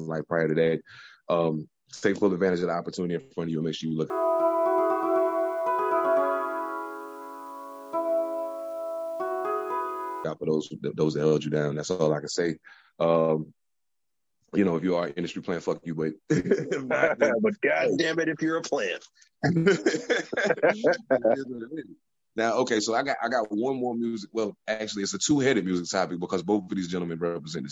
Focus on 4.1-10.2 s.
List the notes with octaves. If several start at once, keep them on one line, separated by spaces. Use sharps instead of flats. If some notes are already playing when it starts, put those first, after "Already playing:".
Already playing: E4 F#4 G#4 B4
E4
F#4
G#4
F#4
E4
F#4
B4
G#4
E4
C#4
C#4
E4
F#4
G#4
B4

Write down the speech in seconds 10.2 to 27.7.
out for those those that held you down. That's all I can say. Um, you know, if you are industry plant, fuck you, but if not, then- but god damn it, if you're a plant. It is what it is. Now, okay, so I got I got one more music. Well, actually, it's a two headed music topic because both of these gentlemen represent the